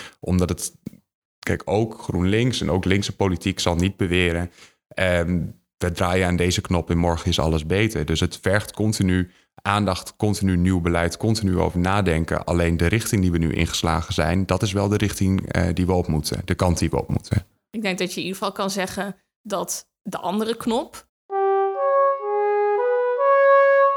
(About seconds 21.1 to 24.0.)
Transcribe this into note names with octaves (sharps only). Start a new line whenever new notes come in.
G4
C#5
G#4
B4
C#5